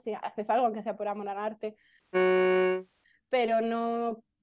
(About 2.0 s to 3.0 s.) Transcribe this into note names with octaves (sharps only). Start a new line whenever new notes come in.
F#3